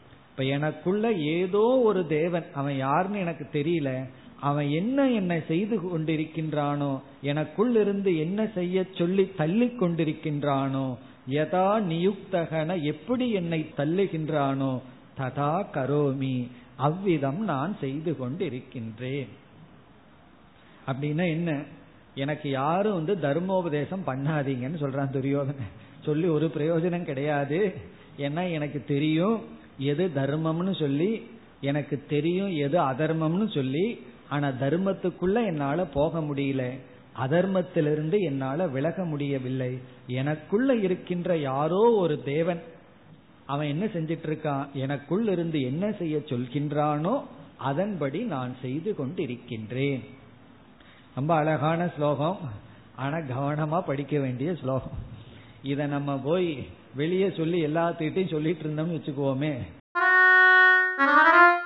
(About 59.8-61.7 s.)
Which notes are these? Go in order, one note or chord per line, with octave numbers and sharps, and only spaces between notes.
F4
F#4
C#4
D4
D#4
E4
F4